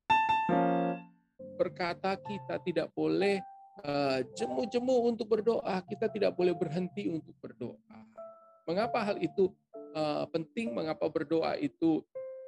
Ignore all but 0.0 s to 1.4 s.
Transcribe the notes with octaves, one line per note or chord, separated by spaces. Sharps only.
A5
A5
F3 A#3 C#4